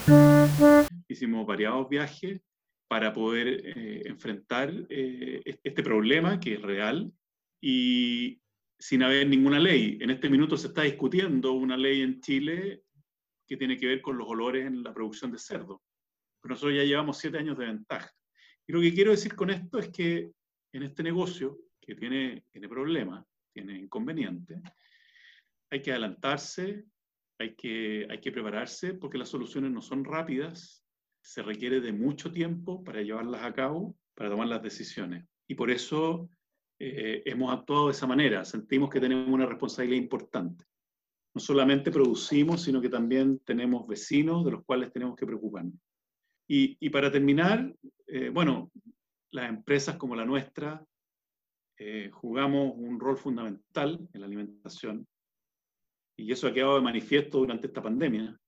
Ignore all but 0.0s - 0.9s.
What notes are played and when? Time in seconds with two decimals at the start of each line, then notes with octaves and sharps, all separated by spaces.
0.08 D3 D4
0.58 D4